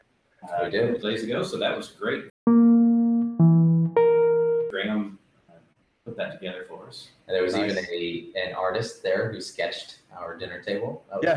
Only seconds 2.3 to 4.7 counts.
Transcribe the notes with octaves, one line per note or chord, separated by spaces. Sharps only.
A#3
E3
A#4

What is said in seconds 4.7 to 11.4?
Graham uh, put that together for us. And there was Nice. even a an artist there who sketched our dinner table. Was Yeah.